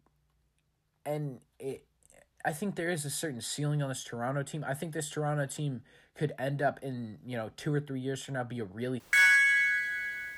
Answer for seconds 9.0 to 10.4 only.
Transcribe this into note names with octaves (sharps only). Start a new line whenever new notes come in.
F#6 G#6 B6 C#7